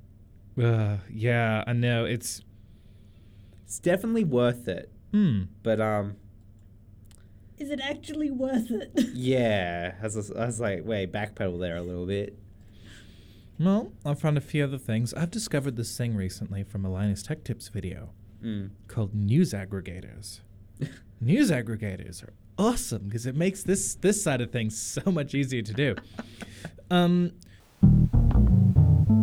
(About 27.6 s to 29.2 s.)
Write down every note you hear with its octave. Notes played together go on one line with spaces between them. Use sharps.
D1 A#2 D#3 G3
E1 D2 A#2
A#1 A#2 G#3
G#2 C3 F#3
F2 A#2 D3 D#3
G#2 A3